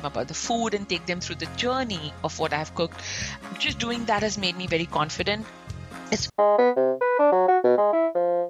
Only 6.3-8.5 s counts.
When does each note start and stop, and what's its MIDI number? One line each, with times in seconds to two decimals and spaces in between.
6.38 6.54 56
6.58 6.70 59
6.76 6.92 48
7.01 7.18 71
7.19 7.28 62
7.32 7.45 54
7.48 7.58 66
7.64 7.76 47
7.78 7.92 56
7.93 8.07 64
8.15 8.43 53